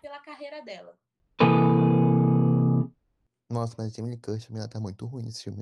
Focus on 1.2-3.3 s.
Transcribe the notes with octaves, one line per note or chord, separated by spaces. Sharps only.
C3 E3 A#3 G#4 A4 B4